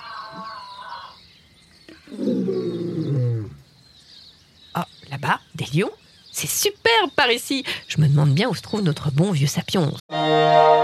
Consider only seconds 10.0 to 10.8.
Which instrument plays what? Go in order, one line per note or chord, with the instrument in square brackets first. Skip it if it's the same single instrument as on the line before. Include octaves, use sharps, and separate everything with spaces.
[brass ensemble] D#3 [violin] D#5 F5